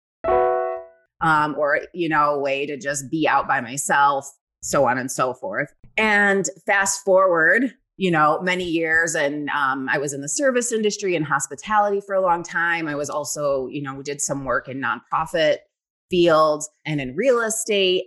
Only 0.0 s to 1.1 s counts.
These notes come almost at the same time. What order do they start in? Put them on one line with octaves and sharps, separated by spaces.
E5 F#4 B4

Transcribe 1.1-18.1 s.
um, or, you know, a way to just be out by myself, so on and so forth. And fast forward you know, many years. And um, I was in the service industry and hospitality for a long time. I was also, you know, did some work in nonprofit fields and in real estate.